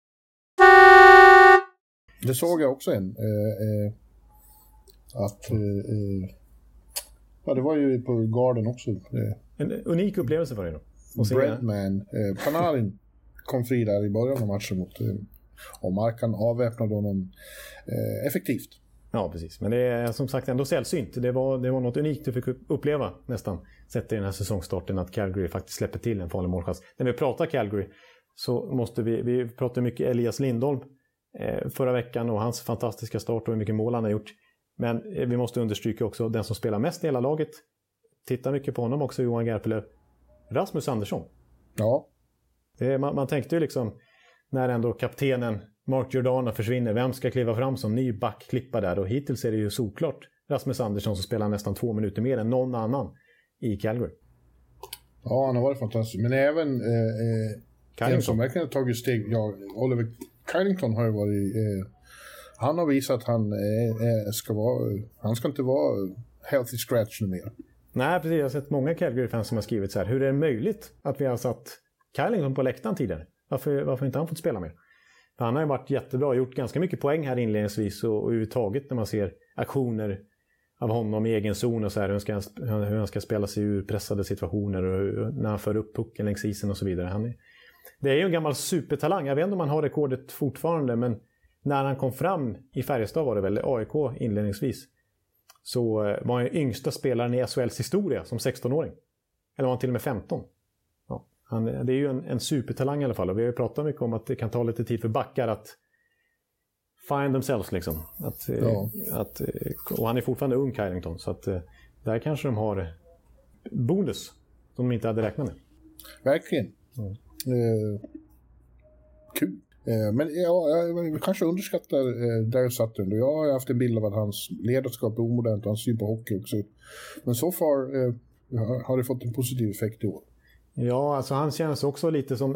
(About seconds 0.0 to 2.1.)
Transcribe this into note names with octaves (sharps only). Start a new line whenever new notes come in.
F#4 G4